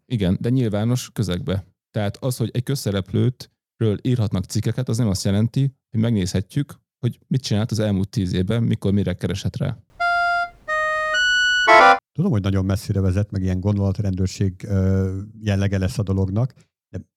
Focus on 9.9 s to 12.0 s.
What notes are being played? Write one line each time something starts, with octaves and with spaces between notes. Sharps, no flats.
F5
D#5
F#6
E4 F4 A4 B5 C#6
C4 B4 D5 F5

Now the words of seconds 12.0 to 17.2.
Tudom, hogy nagyon messzire vezet, meg ilyen gondolatrendőrség jellege lesz a dolognak, de